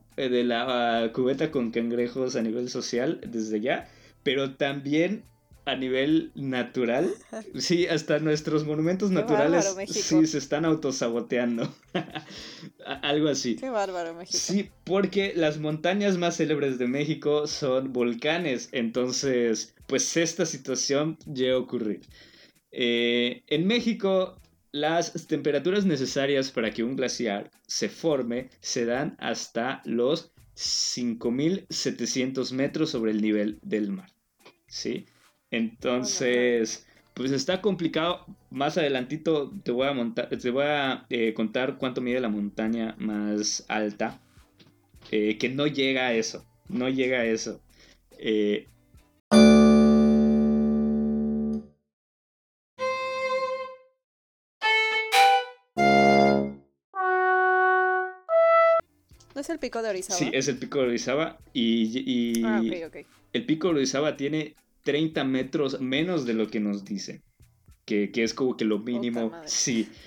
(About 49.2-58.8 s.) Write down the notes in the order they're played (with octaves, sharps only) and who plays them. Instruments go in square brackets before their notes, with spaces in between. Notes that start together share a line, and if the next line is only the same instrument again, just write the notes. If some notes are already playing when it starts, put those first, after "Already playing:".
[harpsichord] D2 D4 D6
[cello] C5
[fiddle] A4
[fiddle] B4 [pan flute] G5
[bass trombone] C#2 [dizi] F5
[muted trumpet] F#4
E5